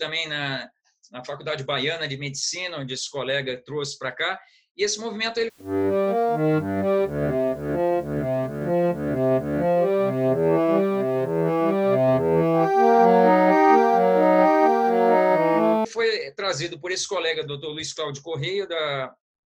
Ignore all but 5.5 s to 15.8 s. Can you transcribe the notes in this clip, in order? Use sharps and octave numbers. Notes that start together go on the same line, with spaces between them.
G2
G3
A#3
D#3
G2
G3
D2
C3
D2
F3
D2
C3
D2
F3
D2
C3
D2
F3
G3
C3
E2
E3
G3
C3
E2
E3
G3
C3
E2
E3
G4
A#3
F#3
D#4
G4
A#3
F#3
D#4
G4
A#3
F#3
D#4
E3
A3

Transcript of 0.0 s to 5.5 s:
também na, na Faculdade Baiana de Medicina, onde esse colega trouxe para cá, e esse movimento ele